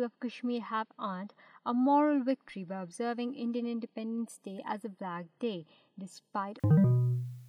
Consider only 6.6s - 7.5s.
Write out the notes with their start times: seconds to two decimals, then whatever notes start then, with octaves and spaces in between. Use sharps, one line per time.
6.64 G#2
6.70 D#3
6.77 G3
6.84 B2